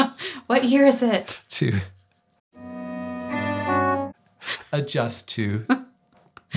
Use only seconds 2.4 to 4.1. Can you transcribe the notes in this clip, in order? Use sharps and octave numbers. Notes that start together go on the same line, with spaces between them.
F#2 B3 D#5
G#2 B2 D4
G2 C#4 F#4